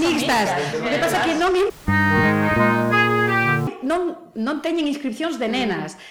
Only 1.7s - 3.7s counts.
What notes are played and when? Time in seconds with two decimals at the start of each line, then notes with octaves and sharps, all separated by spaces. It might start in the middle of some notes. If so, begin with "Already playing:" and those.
1.88 G2 D#4
2.06 D#3
2.17 A#2
2.22 G#2 G#3
2.40 D#4
2.51 G#2
2.56 A#2 G#3
2.73 G#3
2.91 G#4
3.08 G#4
3.26 G4
3.43 D3